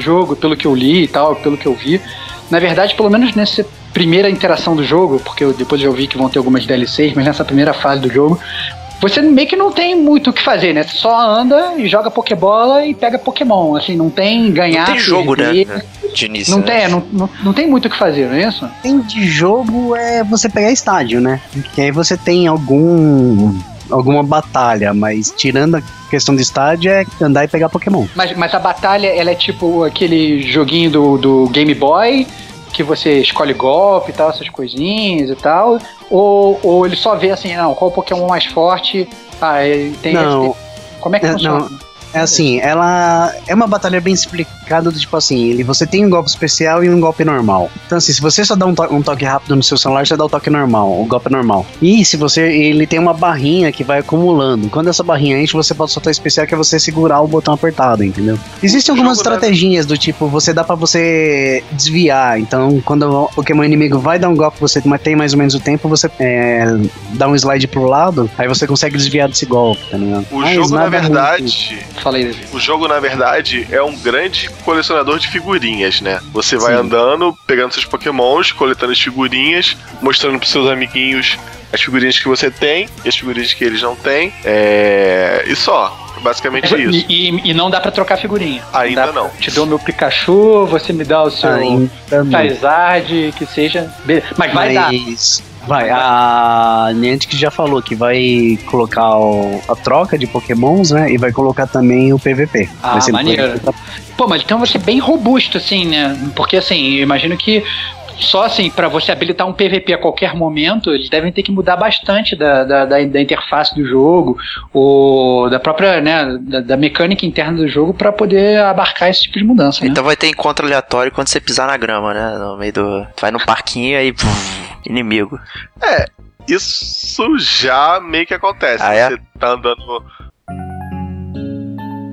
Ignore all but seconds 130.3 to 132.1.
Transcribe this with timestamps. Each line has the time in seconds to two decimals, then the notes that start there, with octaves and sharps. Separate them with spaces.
130.48 F2 C#3 F#3 F5
130.59 F#5
130.70 F#5
130.81 G#5
130.92 F2 C#3 F#3
131.34 A2 G#3 C#4
131.78 A2 G#3 C#4 A5
131.91 A5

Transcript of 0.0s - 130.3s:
jogo, pelo que eu li e tal, pelo que eu vi, na verdade, pelo menos nessa primeira interação do jogo, porque eu, depois eu vi que vão ter algumas DLCs, mas nessa primeira fase do jogo, você meio que não tem muito o que fazer, né? Você só anda e joga Pokébola e pega Pokémon. Assim, não tem ganhar. Não tem jogo, né? perder. De início. Não né? tem, não, não, não tem muito o que fazer, não é isso? Tem de jogo é você pegar estádio, né? Que aí você tem algum alguma batalha, mas tirando a questão do estádio é andar e pegar Pokémon. Mas, mas a batalha, ela é tipo aquele joguinho do, do Game Boy, que você escolhe golpe e tal, essas coisinhas e tal. Ou, ou ele só vê assim, não, qual Pokémon mais forte? Ah, ele tem Não. esse- Como é que É, funciona? não. É assim, ela é uma batalha bem, do tipo assim, ele, você tem um golpe especial e um golpe normal. Então assim, se você só dá um, to- um toque rápido no seu celular, você dá o toque normal, o golpe normal. E se você, ele tem uma barrinha que vai acumulando. Quando essa barrinha enche, você pode soltar o especial que é você segurar o botão apertado, entendeu? Existem algumas né? estratégias do tipo, você dá pra você desviar. Então, quando o Pokémon inimigo vai dar um golpe, você tem mais ou menos o tempo, você é, dá um slide pro lado, aí você consegue desviar desse golpe, tá ligado? O Mas jogo, na muito- verdade, Davi. o jogo, na verdade, é um grande colecionador de figurinhas, né? Você vai Sim. andando, pegando seus pokémons, coletando as figurinhas, mostrando pros seus amiguinhos as figurinhas que você tem e as figurinhas que eles não têm. É... E só. Basicamente isso. E, e- e não dá pra trocar figurinha. Ainda Dá- não. Te dou meu Pikachu, você me dá o seu não. Charizard, que seja. Beleza. Mas vai dar. Vai, a Niantic já falou que vai colocar o- a troca de pokémons, né? E vai colocar também o PVP. Ah, maneiro. Pô, mas então vai ser bem robusto, assim, né? Porque, assim, eu imagino que só, assim, pra você habilitar um PVP a qualquer momento, eles devem ter que mudar bastante da, da, da, da interface do jogo, ou da própria, né, da, da mecânica interna do jogo pra poder abarcar esse tipo de mudança, né? Então vai ter encontro aleatório quando você pisar na grama, né? No meio do. Tu vai no parquinho aí. Inimigo. Isso já meio que acontece. Ah, é? Você tá andando,